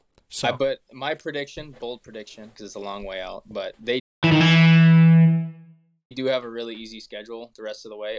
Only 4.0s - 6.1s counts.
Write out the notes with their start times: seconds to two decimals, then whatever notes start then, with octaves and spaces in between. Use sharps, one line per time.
4.24 E3
4.32 D#3
4.41 E3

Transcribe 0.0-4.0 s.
So I, but my prediction, bold prediction, because it's a long way out, but they